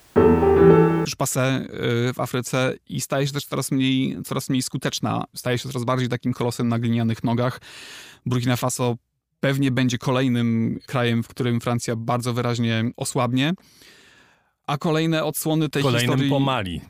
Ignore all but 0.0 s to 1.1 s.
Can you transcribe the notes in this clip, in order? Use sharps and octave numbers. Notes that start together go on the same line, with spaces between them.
E2 A4
G4
E3 G3
A4